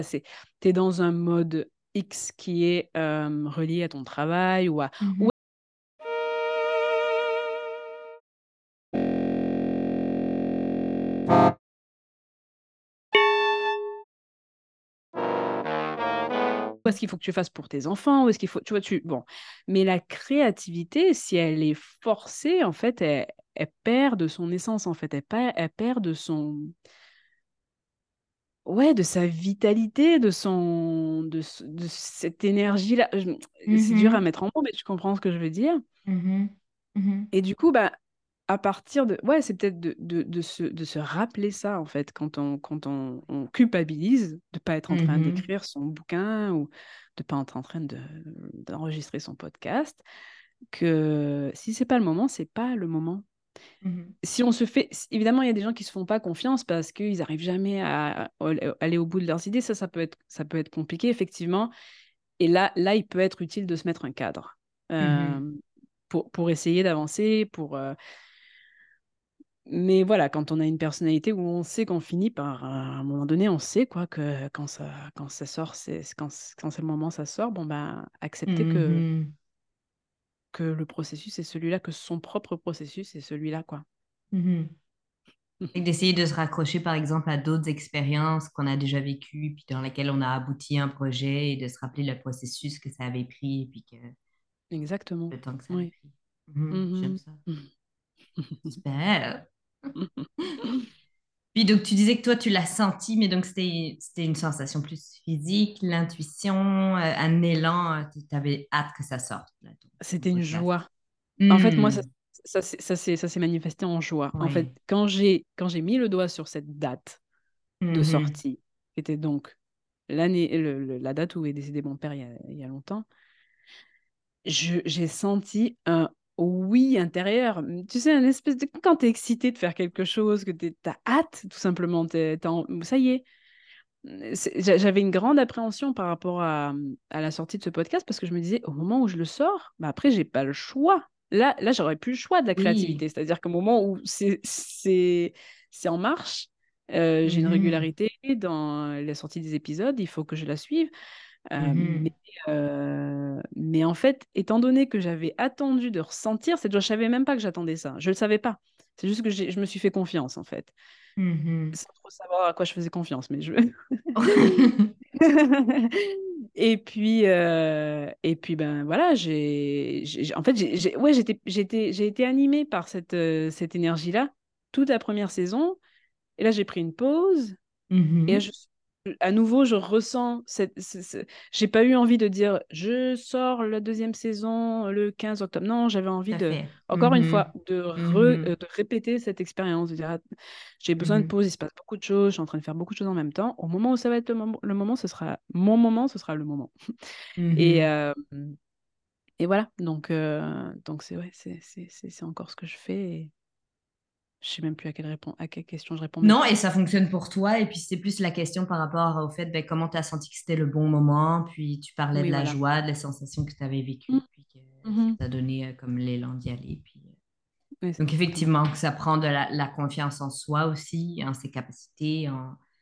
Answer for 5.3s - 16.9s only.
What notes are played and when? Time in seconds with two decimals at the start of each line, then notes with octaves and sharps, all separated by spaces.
6.04 A#4 D#5
8.93 F1
11.28 G#2 C3 F3
13.15 G#4 A5
15.15 G2 B2 F3 E4 A#4
15.62 D#2
15.97 D#2 A2 A#3
16.30 A2 G#3 B3